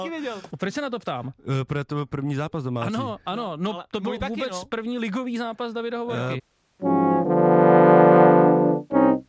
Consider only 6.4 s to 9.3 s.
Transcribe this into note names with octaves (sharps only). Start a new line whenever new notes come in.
G#2 F3 F#3 C#4
D3 F3 G3 B3 D4
C2 C4 C#4 D#4